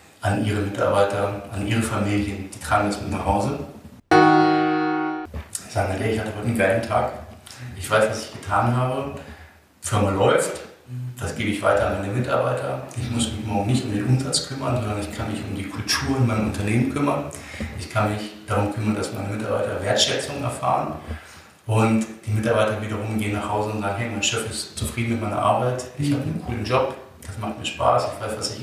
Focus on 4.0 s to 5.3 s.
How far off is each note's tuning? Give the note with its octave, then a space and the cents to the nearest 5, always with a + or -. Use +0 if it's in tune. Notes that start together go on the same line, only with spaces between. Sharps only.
D#3 +5 F#4 +0